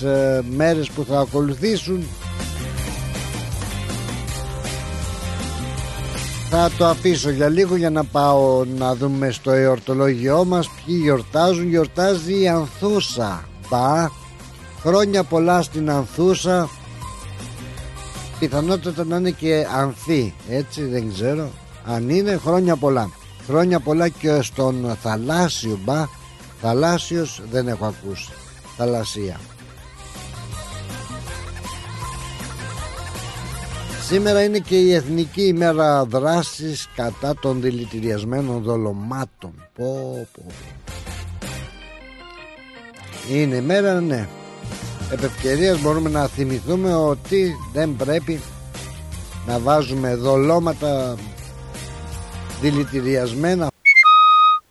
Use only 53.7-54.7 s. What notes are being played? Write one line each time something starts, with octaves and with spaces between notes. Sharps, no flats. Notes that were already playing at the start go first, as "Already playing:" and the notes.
C#7
C7
D#6